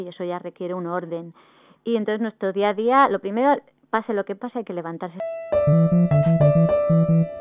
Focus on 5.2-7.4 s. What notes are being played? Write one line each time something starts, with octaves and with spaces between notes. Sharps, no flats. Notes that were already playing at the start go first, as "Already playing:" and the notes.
Already playing: E5
D5
D3
E3
F3
D3 E5
E3
D3 D5
E3
D5
E3
E3